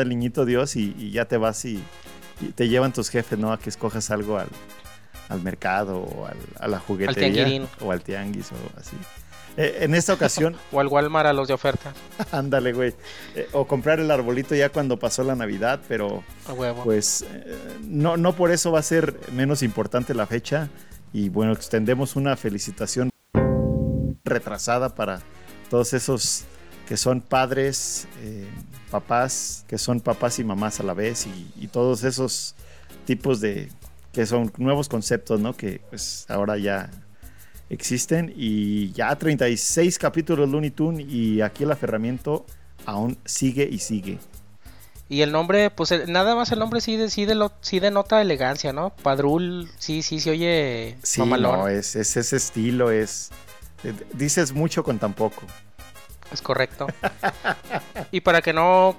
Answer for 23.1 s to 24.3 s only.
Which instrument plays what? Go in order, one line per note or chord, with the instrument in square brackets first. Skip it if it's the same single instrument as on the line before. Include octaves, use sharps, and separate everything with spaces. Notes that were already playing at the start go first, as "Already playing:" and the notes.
[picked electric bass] A1 D2 C3 C4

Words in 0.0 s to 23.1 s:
el niñito Dios y, ya te vas y, te llevan tus jefes, ¿no? A que escojas algo al, mercado o a la juguetería. o al tianguis o así. Eh, en esta ocasión. o al Walmart a los de oferta. Ándale, güey. Eh, o comprar el arbolito ya cuando pasó la Navidad, pero. A huevo. Pues eh, no, no por eso va a ser menos importante la fecha. Y bueno, extendemos una felicitación